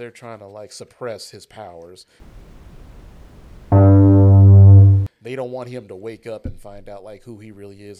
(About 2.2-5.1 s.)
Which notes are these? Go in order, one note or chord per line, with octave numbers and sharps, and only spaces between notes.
G2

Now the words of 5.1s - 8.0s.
They don't want him to wake up and find out like who he really is